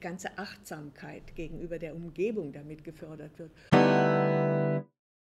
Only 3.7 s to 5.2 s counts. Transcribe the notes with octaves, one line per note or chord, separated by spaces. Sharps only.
D3 G3 A3 B3 D#4 E4